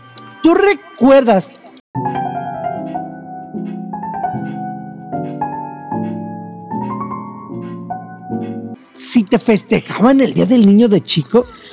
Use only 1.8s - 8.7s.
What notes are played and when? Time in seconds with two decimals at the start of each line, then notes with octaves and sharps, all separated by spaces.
1.95 C#3 F#3 B3 A5
2.05 G#5
2.15 G5
2.25 F#5
2.35 F5
2.45 F5
2.54 E5
2.64 F5
2.74 E3 G3 C4 D#4 E5
2.94 F#5
3.54 F3 G#3 C4 E4
3.93 G#5
4.03 A5
4.14 G5
4.23 F#5
4.33 C#3 E3 G#3 C4
5.12 D3 F#3 B3 D4 F5
5.41 G#5
5.52 A5
5.92 A2 F3 A3 D4 G#5
6.71 B2 G#3 C#4 A5
6.81 A#5
6.90 C6
7.00 C#6
7.11 C6
7.49 A#2 F3 A3 C#4
7.90 F#5
8.30 A2 F#3 A#3 C#4 E4